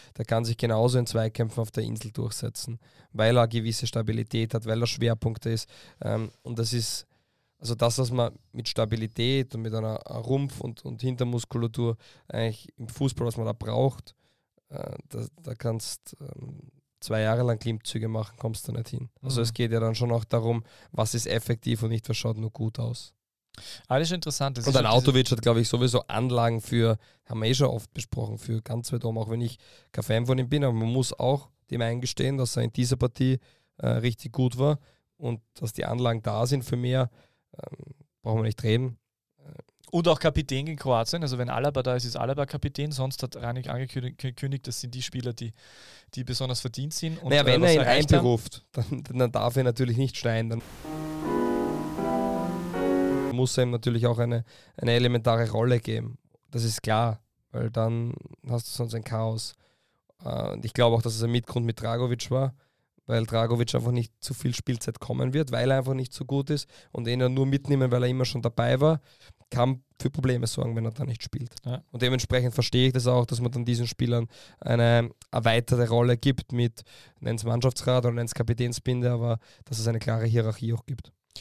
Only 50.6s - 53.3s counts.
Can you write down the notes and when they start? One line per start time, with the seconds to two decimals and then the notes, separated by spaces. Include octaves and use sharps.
50.85 D#3
51.22 G#3 B3 D4 F4
51.60 D#3
51.97 G3 B3 E4
52.35 F3
52.73 G#3 C#4 F#4 A#4
53.11 C#3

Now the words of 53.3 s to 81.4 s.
muss er ihm natürlich auch eine, eine elementare Rolle geben. Das ist klar, weil dann hast du sonst ein Chaos. Äh, Und ich glaube auch, dass es ein Mitgrund mit Dragovic war, weil Dragovic einfach nicht zu viel Spielzeit kommen wird, weil er einfach nicht so gut ist und ihn dann nur mitnehmen, weil er immer schon dabei war, kann für Probleme sorgen, wenn er da nicht spielt. Ja. Und dementsprechend verstehe ich das auch, dass man dann diesen Spielern eine erweiterte Rolle gibt mit, nenn es Mannschaftsrat oder nenn es Kapitänsbinde, aber dass es eine klare Hierarchie auch gibt.